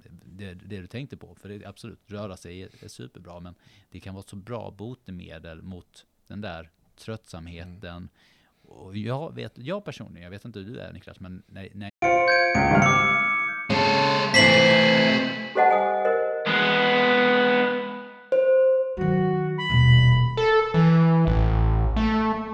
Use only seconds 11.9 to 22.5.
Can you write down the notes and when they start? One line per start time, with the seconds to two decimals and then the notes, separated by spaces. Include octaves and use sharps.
12.02 F4 C5 C#7 D7
12.28 G6 G#6 D7
12.55 C#2 D7
12.70 G#1 G3 F6
12.82 D6 E6 C#7
13.70 C#3 G#3 A4
14.34 C3 E3 A3 C4 B6 C7 F#7
15.55 G4 A4 C5 D#5 F#5 A5
15.70 G#5 D#6
16.05 A#4 C5 D#5
16.47 G#3 B3
18.32 C5
18.97 D#3 F#3 F#4
19.58 B5
19.70 D#1 B2
20.37 A4
20.74 E3
21.27 A1
21.96 A3